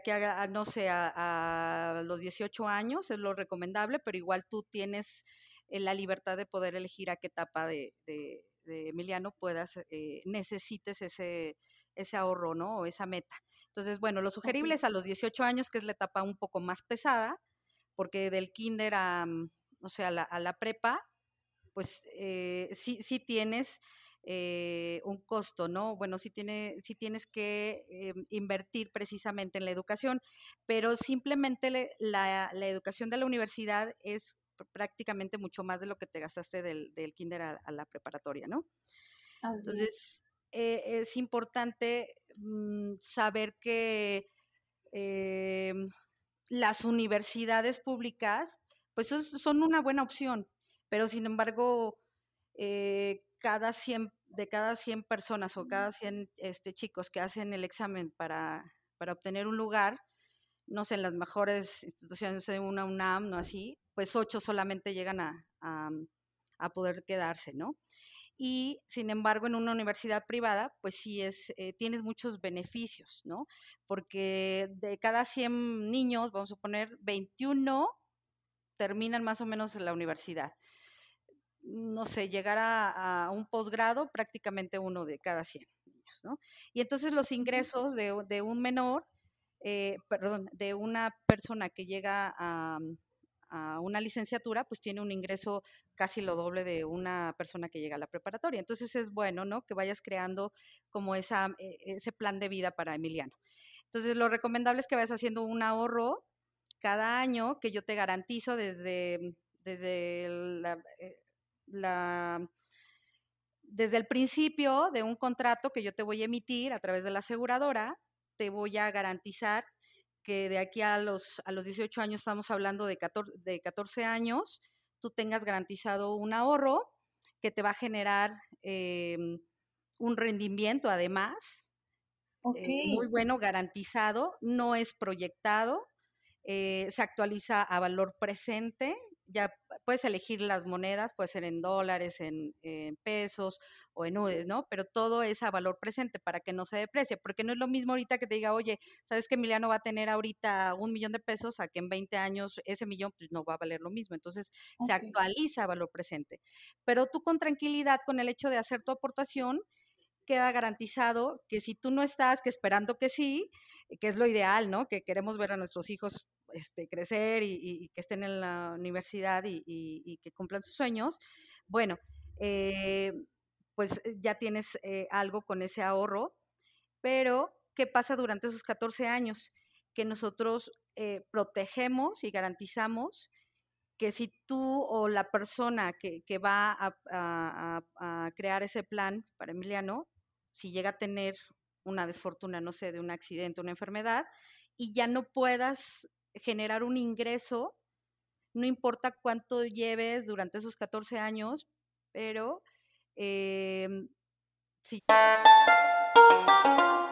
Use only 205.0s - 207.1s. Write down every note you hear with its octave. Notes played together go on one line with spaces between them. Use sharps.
A3
A5
F5
A#4
F#3
G4
C#4
F4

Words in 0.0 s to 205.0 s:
que haga, no sé, a, los 18 años es lo recomendable, pero igual tú tienes eh, la libertad de poder elegir a qué etapa de, Emiliano puedas, eh, necesites ese, ese ahorro, ¿no? O esa meta. Entonces, bueno, lo sugerible es a los 18 años, que es la etapa un poco más pesada, porque del kinder a, mm, o sea, a la, prepa, pues eh, sí, sí tienes eh, un costo, ¿no? Bueno, sí, tiene, sí tienes que eh, invertir precisamente en la educación, pero simplemente la, educación de la universidad es prácticamente mucho más de lo que te gastaste del, kinder a, la preparatoria, ¿no? Entonces, eh, es importante mm, saber que las universidades públicas, pues son una buena opción, pero sin embargo, cada 100, de cada 100 personas o cada 100 este, chicos que hacen el examen para, para obtener un lugar, no sé, en las mejores instituciones de una UNAM, no así, pues 8 solamente llegan a, a, poder quedarse, ¿no? Y sin embargo, en una universidad privada, pues sí es, eh, tienes muchos beneficios, ¿no? Porque de cada 100 niños, vamos a poner, 21 terminan más o menos en la universidad no sé, llegar a, un posgrado prácticamente uno de cada 100 niños, ¿no? Y entonces los ingresos de, un menor, eh, perdón, de una persona que llega a, una licenciatura, pues tiene un ingreso casi lo doble de una persona que llega a la preparatoria. Entonces es bueno, ¿no? Que vayas creando como esa, e, ese plan de vida para Emiliano. Entonces lo recomendable es que vayas haciendo un ahorro cada año que yo te garantizo desde, desde la, eh, la, desde el principio de un contrato que yo te voy a emitir a través de la aseguradora, te voy a garantizar que de aquí a los, a los 18 años, estamos hablando de 14, de 14 años, tú tengas garantizado un ahorro que te va a generar em, un rendimiento además, eh, muy bueno, garantizado, no es proyectado, eh, se actualiza a valor presente, ya puedes elegir las monedas, puede ser en dólares, en, pesos o en UDES, ¿no? Pero todo es a valor presente para que no se deprecie, porque no es lo mismo ahorita que te diga, oye, ¿sabes que Emiliano va a tener ahorita un millón de pesos? A que en 20 años ese millón pues, no va a valer lo mismo. Entonces se actualiza a valor presente. Pero tú con tranquilidad, con el hecho de hacer tu aportación, queda garantizado que si tú no estás, que esperando que sí, que es lo ideal, ¿no? Que queremos ver a nuestros hijos este, crecer y, que estén en la universidad y, que cumplan sus sueños, bueno, eh, pues eh, ya tienes eh, algo con ese ahorro, pero ¿qué pasa durante esos 14 años? Que nosotros protegemos y garantizamos que si tú o la persona que, va a, a, crear ese plan para Emiliano, si llega a tener una desfortuna, no sé, de un accidente, una enfermedad, y ya no puedas generar un ingreso, no importa cuánto lleves durante esos 14 años, pero em, si